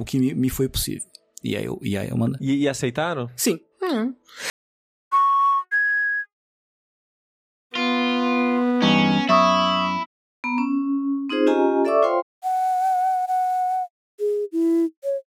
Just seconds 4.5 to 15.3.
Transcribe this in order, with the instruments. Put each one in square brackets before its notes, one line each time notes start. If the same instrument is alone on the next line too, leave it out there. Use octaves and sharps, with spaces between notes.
[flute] C#6
G#6
[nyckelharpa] B3 [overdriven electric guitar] F4
[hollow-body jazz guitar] E2 G2 D#4 [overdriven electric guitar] C#4
[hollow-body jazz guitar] F#2 [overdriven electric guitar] E4 [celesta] E5 C#6 D#6
[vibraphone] B3 A#5
C#4
C4 D#4 F4 G#4 C5
C#4 F4 G4 D#5 G#5 A#5
A4 D5 E5 C#6 D6 E6
F4 C5 C#5 F5 G5 C6
[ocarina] F#5
F#5
G#4
E4
C#5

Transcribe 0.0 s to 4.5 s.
que me, me foi possível. E aí eu, e aí eu mando. E, e aceitaram? Sim. Hum.